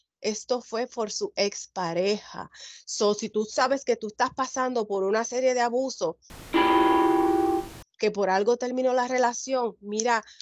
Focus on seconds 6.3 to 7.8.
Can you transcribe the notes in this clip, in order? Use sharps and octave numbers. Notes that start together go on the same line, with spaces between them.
E4 F4 G4 G#4 A#5 B5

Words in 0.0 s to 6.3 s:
esto fue por su expareja. So, si tú sabes que tú estás pasando por una serie de abusos,